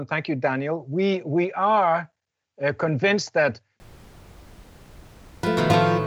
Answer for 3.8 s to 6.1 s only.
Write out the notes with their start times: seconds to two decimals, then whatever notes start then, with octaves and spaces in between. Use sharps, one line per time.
5.43 F3 A3 B4
5.57 B2 D#3 F4
5.70 A2 D#3 F3 A3 F4